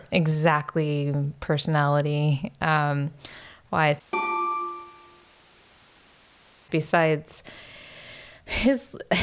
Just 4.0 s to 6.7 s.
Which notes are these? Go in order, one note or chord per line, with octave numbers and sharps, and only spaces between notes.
F4 A5 D6